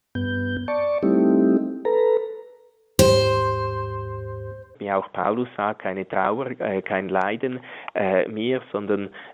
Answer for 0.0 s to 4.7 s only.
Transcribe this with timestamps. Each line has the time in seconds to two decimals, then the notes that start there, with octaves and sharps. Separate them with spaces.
0.15 G2 B3 G6
0.68 D5 A5 C#6
1.03 G3 A3 C4 D#4 E4 G4
1.85 A4 B4 A#5
2.99 D#2 G#2 G4 C5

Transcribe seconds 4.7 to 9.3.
wie auch Paulus sagt, keine Trauer, äh, kein Leiden mehr, sondern